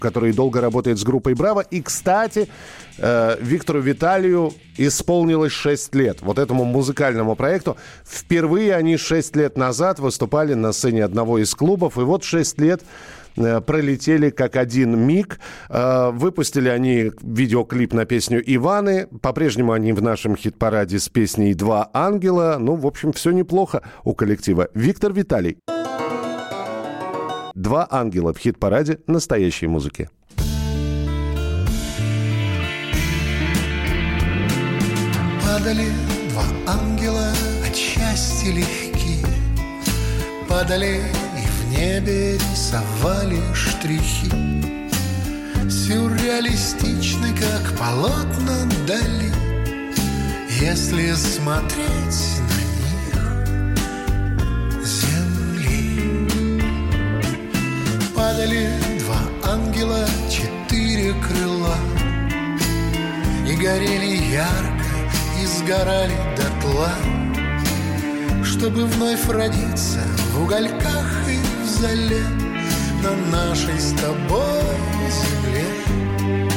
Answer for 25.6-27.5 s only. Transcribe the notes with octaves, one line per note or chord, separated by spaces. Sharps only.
E4
C4
D#3
B3
E4
F#5
G3
A2
D3
F#3
D#3
F#5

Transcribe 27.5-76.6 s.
«Два ангела» в хит-параде настоящей музыки. Падали два ангела от счастья легки Падали и в небе рисовали штрихи Сюрреалистичны, как полотна дали Если смотреть на них земли. Падали два ангела, четыре крыла. И горели ярко, и сгорали дотла. Чтобы вновь родиться в угольках и в зале на нашей с тобой земле,